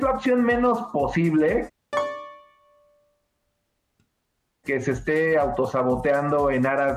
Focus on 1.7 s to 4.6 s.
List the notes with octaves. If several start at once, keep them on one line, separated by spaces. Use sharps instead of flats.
D5 C#6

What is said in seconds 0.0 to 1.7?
la opción menos posible